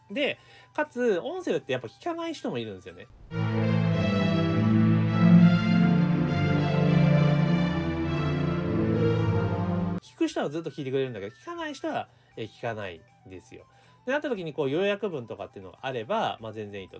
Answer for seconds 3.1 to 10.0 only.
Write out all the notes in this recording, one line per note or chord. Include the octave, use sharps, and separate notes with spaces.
A2 E3 A#4
C5
G2 E3 E5
A2 E3
A2 F3 E5
F5
E2 D3 F3
G2 D3 F3 F5
E5
E2 D3 F3 D5
D5
E2 E3 D5
F2 D3 F3 E5
A2 E3
A#4
G2 F3